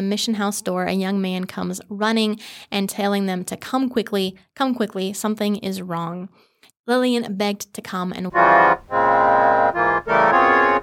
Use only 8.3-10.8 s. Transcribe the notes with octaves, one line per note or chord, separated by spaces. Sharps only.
C#3 E3 F3 G3 F4 F#4
A#2 C#3 G#3 C4
G#2 E3 A#3 F4
C#3 E3 G3 A3 A4 A#4
F#2 B2 C4 F4 G#4 C#5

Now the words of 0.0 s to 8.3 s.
the mission house door, a young man comes running and telling them to come quickly, come quickly, something is wrong. Lillian begged to come and